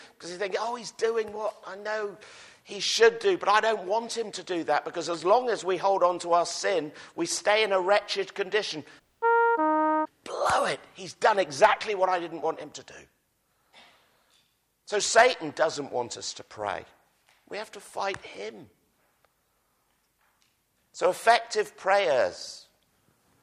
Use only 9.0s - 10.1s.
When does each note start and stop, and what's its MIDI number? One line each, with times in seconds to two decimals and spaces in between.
9.23 9.56 70
9.58 10.03 63